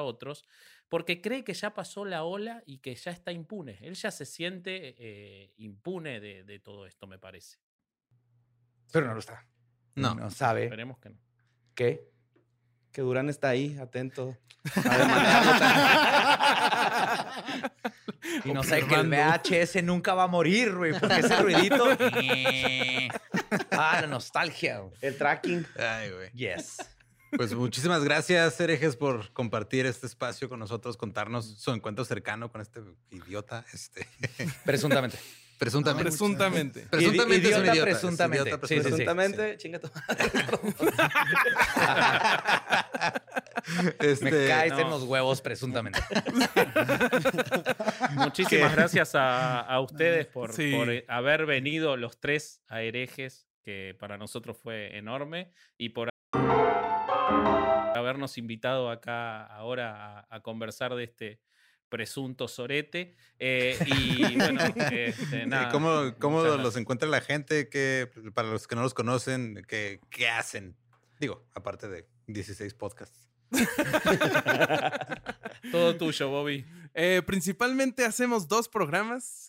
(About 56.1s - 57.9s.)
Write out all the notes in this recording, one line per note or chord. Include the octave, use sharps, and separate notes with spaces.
C#2 C3 A#3 D6
G#4 A4 B4 F5 G5 A#5
A5
C5 C#5 F#5 G5 C6 D#6
D2 G2 G#3 D#6
E4 G4 E5 G5 A#5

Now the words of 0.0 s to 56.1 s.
otros, porque cree que ya pasó la ola y que ya está impune. Él ya se siente eh, impune de, de todo esto, me parece. Pero no lo está. No. No sabe Esperemos que no. qué. Que Durán está ahí, atento. a. Y no sabe que el VHS nunca va a morir, güey, porque ese ruidito. ah, la nostalgia. El tracking. Ay, güey. Yes. Pues muchísimas gracias, herejes, por compartir este espacio con nosotros, contarnos su encuentro cercano con este idiota. Este, Presuntamente. Presuntamente. Presuntamente. Presuntamente es un Idiota, idiota. es presuntamente. idiota, Sí, sí, sí. Presuntamente, chinga tu madre. Este, Me caes en los huevos, presuntamente. Muchísimas gracias a, a ustedes por, Sí. por, eh, haber venido los tres a herejes, que para nosotros fue enorme, y por